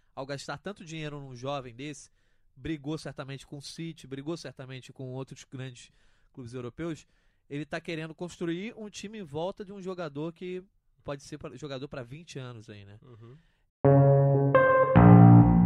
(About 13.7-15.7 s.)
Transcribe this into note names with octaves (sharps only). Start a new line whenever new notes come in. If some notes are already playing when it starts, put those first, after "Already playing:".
C#3
C5
A#1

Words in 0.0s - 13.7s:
ao gastar tanto dinheiro num jovem desse, brigou certamente com o City, brigou certamente com outros grandes clubes europeus. Ele está querendo construir um time em volta de um jogador que pode ser pra- jogador para 20 anos aí, né? Uhum.